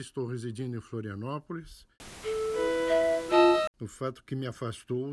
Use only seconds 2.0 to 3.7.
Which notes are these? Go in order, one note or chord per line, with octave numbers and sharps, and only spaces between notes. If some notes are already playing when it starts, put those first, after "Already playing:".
A4
E4 B4
E5
F4 D#5 A5 E6